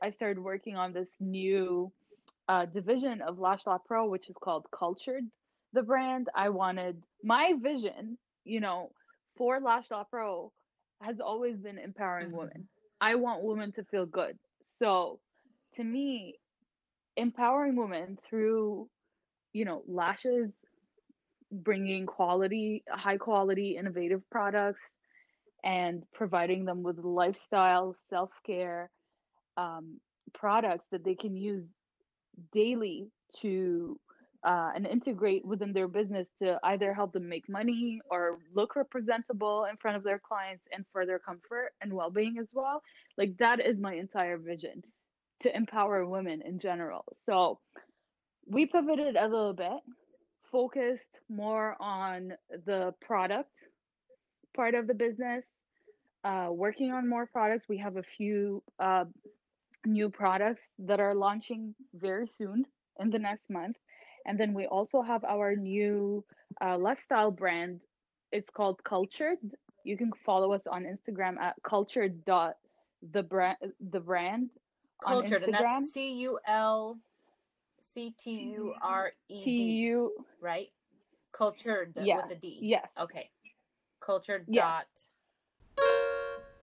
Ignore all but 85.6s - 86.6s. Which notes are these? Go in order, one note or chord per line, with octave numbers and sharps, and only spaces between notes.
F4 A#4 C5 C#5